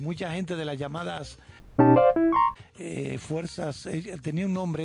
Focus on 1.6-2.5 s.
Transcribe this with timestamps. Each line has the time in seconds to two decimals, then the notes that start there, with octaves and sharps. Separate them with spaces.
1.78 B2 C#4 D#4 G4 A5
1.96 C5 D5 F5
2.16 E4
2.32 A#5 C6 C#6